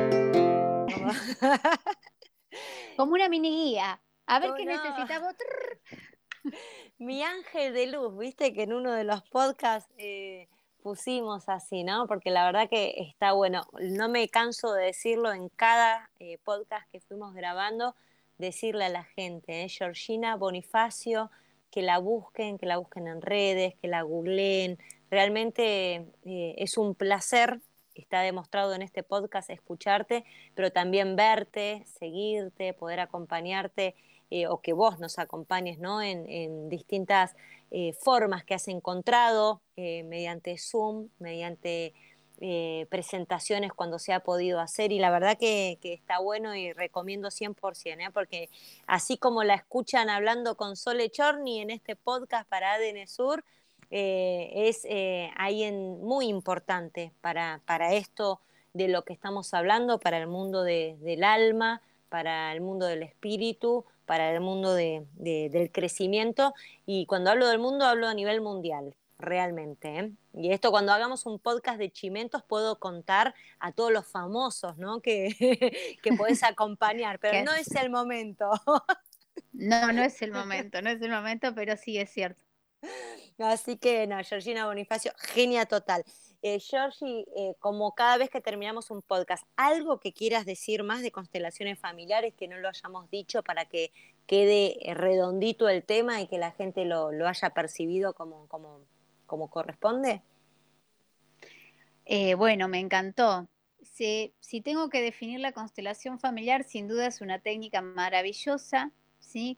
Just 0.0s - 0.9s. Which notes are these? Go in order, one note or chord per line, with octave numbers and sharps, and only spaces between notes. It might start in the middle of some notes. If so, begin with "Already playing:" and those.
Already playing: C3 A3 C4 A4
G4
F3 C4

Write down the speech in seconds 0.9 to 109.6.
Como, como una mini guía. A ver qué necesitamos. Mi ángel de luz, viste que en uno de los podcasts eh, pusimos así, ¿no? Porque la verdad que está bueno. No me canso de decirlo en cada eh, podcast que fuimos grabando, decirle a la gente, ¿eh? Georgina Bonifacio, que la busquen, que la busquen en redes, que la googleen. Realmente eh, es un placer está demostrado en este podcast escucharte, pero también verte, seguirte, poder acompañarte eh, o que vos nos acompañes ¿no? en, distintas eh, formas que has encontrado eh, mediante Zoom, mediante presentaciones cuando se ha podido hacer y la verdad que, está bueno y recomiendo 100%, porque así como la escuchan hablando con Sole Chorni en este podcast para ADN Sur, es eh, alguien muy importante para, para, esto de lo que estamos hablando, para el mundo del alma, para el mundo del espíritu, para el mundo del crecimiento. Y cuando hablo del mundo, hablo a nivel mundial, realmente. ¿eh? Y esto cuando hagamos un podcast de chimentos puedo contar a todos los famosos ¿no? que, que podés acompañar, pero no es el momento. no, no es el momento, no es el momento, pero sí es cierto. Así que no, Georgina Bonifacio, genia total. Eh, Georgie, eh, como cada vez que terminamos un podcast, ¿algo que quieras decir más de constelaciones familiares que no lo hayamos dicho para que quede redondito el tema y que la gente lo, haya percibido como, como, como corresponde? Eh, bueno, me encantó. Si, si, tengo que definir la constelación familiar, sin duda es una técnica maravillosa, ¿sí?